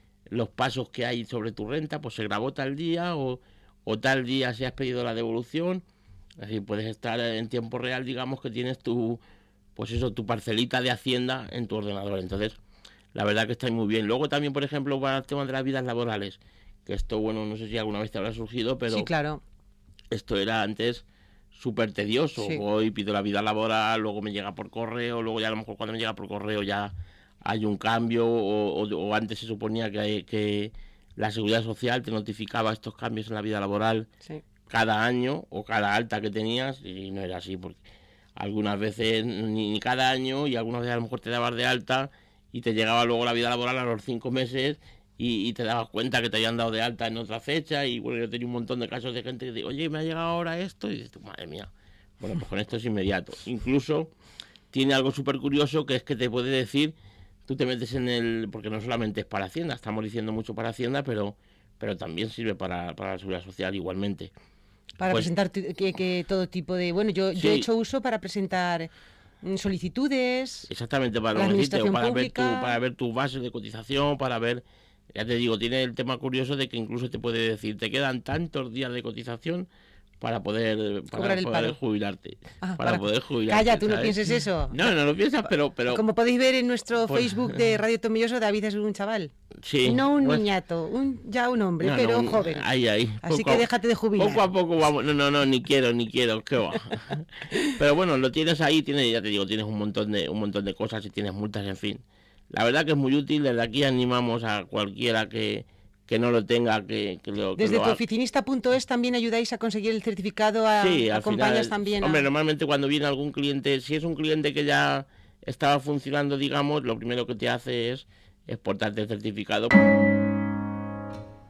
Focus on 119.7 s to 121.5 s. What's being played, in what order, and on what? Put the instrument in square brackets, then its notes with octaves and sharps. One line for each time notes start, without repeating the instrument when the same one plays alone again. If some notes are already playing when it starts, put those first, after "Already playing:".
[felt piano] G#2 C#4 B6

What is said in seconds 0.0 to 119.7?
los pasos que hay sobre tu renta, pues se grabó tal día o, o tal día se has pedido la devolución, así puedes estar en tiempo real, digamos que tienes tu, pues eso, tu parcelita de hacienda en tu ordenador, entonces la verdad que está muy bien. Luego también, por ejemplo, para el tema de las vidas laborales, que esto, bueno, no sé si alguna vez te habrá surgido, pero... Sí, claro. Esto era antes súper tedioso. Hoy pido la vida laboral, luego me llega por correo, luego ya a lo mejor cuando me llega por correo ya hay un cambio o, antes se suponía que, que, la seguridad social te notificaba estos cambios en la vida laboral cada año o cada alta que tenías y no era así porque algunas veces ni, cada año y algunas veces a lo mejor te dabas de alta y te llegaba luego la vida laboral a los cinco meses y, te dabas cuenta que te habían dado de alta en otra fecha y bueno, yo tenía un montón de casos de gente que dice, oye, me ha llegado ahora esto y dices, madre mía, bueno, pues con esto es inmediato. Incluso tiene algo súper curioso que es que te puede decir, tú te metes en el, porque no solamente es para Hacienda, estamos diciendo mucho para Hacienda, pero, pero también sirve para, la seguridad social igualmente. Para pues presentar que, todo tipo de, bueno, yo, yo he hecho uso para presentar solicitudes. Exactamente, para, para, ver tu, para ver tu base de cotización, para ver ya te digo, tiene el tema curioso de que incluso te puede decir, te quedan tantos días de cotización para poder, para poder jubilarte. Ah, para, poder jubilarte. Calla, tú no pienses eso. No, no lo piensas, pero... pero Como podéis ver en nuestro Facebook de Radio Tomilloso, David es un chaval. Sí. No un niñato, un, ya un hombre, pero joven. Ahí, ahí. Así que déjate de jubilar. Poco a poco vamos. No, no, no, ni quiero, ni quiero, qué va. pero bueno, lo tienes ahí, tienes, ya te digo, tienes un montón de, un montón de cosas y tienes multas, en fin. La verdad que es muy útil, desde aquí animamos a cualquiera que, que no lo tenga, que, lo Desde tu oficinista.es también ayudáis a conseguir el certificado, a, sí, acompañas también. Hombre, normalmente cuando viene algún cliente, si es un cliente que ya estaba funcionando, digamos, lo primero que te hace es exportarte el certificado.